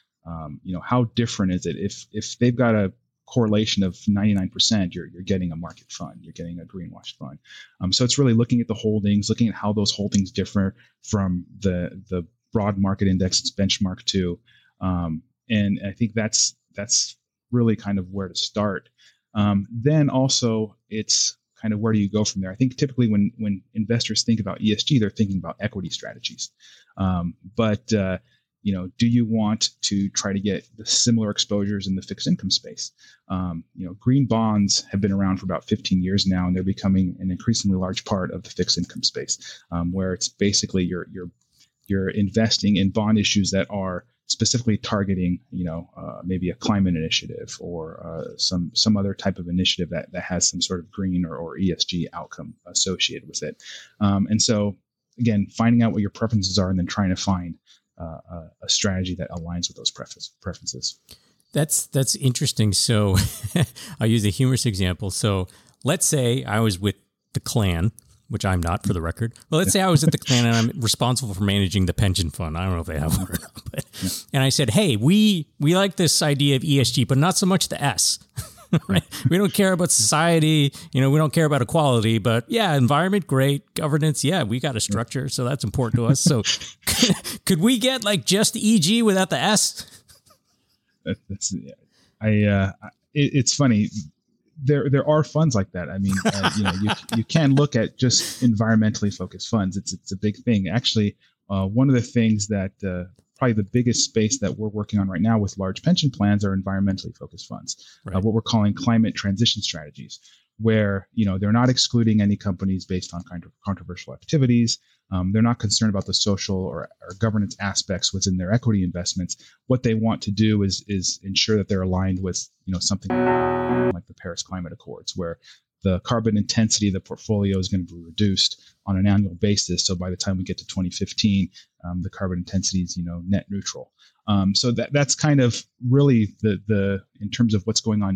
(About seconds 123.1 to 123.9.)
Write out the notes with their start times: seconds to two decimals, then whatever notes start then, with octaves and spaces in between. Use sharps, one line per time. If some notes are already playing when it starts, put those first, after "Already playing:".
Already playing: E2 B2 F#3
123.26 E2
123.69 B2 F#3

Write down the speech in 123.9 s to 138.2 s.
like the Paris Climate Accords, where the carbon intensity of the portfolio is going to be reduced on an annual basis. So by the time we get to 2015, um, the carbon intensity is you know net neutral. Um, so that that's kind of really the the in terms of what's going on